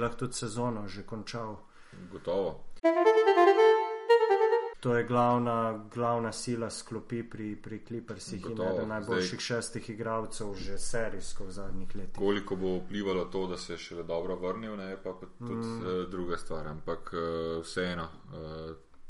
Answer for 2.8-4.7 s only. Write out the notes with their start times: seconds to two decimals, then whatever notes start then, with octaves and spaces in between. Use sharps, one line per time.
2.85 E4
2.96 F4
3.05 A4
3.16 A4
3.26 G4
3.37 F4
3.47 G4
3.57 A4
4.09 A#4
4.20 A4
4.30 G4
4.41 A4
4.51 A#4